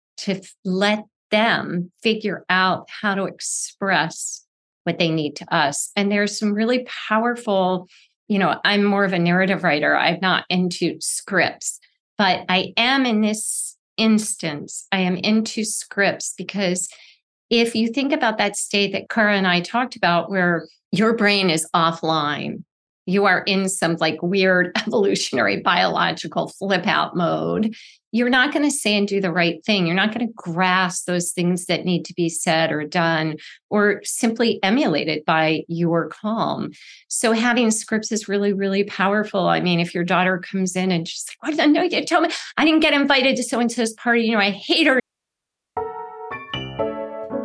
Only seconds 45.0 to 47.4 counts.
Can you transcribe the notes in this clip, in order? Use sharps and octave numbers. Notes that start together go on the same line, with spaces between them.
A4 A#4 F#5 A#5
C#6 A6 D7
C2 D7 F7 F#7
A3 D4 A4 C#5 D5 E5
A3 B3 C#4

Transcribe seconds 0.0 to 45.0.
to let them figure out how to express what they need to us. And there's some really powerful, you know, I'm more of a narrative writer. I'm not into scripts, but I am in this instance, I am into scripts because if you think about that state that Cara and I talked about, where your brain is offline, you are in some like weird evolutionary biological flip out mode you're not going to say and do the right thing. You're not going to grasp those things that need to be said or done or simply emulated by your calm. So having scripts is really, really powerful. I mean, if your daughter comes in and she's like, I know you tell me I didn't get invited to so and so's party. You know, I hate her.